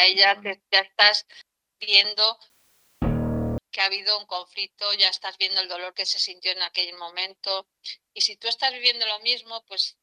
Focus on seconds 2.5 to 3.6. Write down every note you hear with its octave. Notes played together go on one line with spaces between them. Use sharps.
D#1 D#2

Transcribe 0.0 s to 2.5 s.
ahí ya, ya estás viendo